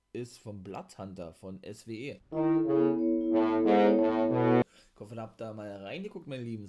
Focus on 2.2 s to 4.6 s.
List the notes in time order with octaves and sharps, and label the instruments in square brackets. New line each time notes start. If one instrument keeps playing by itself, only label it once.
[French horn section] D#3 [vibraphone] E4
[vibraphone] A4
[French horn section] C#3
[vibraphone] B3
C#5
E4
[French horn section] A2
[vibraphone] A4
[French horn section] G#2 [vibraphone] B3
[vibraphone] C#5
[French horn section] A2
[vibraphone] E4
[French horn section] B2 [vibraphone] A4